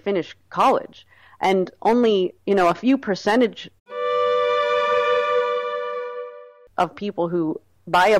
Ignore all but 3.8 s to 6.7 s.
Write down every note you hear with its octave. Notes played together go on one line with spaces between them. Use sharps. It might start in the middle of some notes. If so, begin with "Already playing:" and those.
B4 D5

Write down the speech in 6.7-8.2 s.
of people who buy a